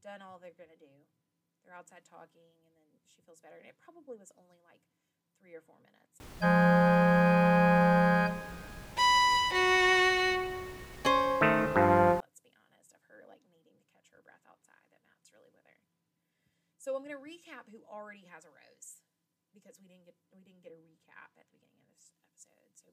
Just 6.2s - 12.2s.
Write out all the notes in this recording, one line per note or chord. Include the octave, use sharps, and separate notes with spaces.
F3 G#3 G#5 G6
B5
F#4
C#4 C5
D#3 A3
G2 F3